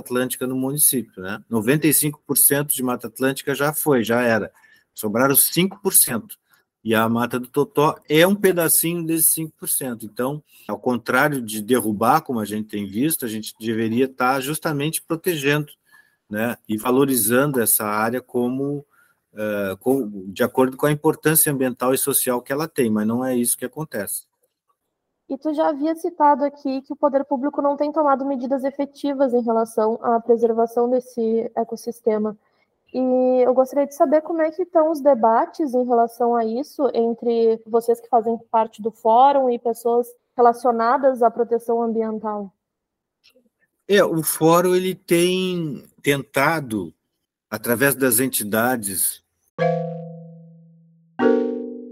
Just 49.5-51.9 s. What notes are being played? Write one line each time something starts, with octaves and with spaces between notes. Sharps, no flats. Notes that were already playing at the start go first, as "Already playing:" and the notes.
E3 B4 C5 E5 F5
B3 D4 F#4 A4 A#4 C5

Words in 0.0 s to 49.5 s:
Atlântica no município. Né? 95% de Mata Atlântica já foi, já era. Sobraram 5%. E a Mata do Totó é um pedacinho desses 5%. Então, ao contrário de derrubar, como a gente tem visto, a gente deveria estar justamente protegendo né? e valorizando essa área como, com, de acordo com a importância ambiental e social que ela tem, mas não é isso que acontece. E tu já havia citado aqui que o poder público não tem tomado medidas efetivas em relação à preservação desse ecossistema. E eu gostaria de saber como é que estão os debates em relação a isso entre vocês que fazem parte do fórum e pessoas relacionadas à proteção ambiental. É, o fórum ele tem tentado através das entidades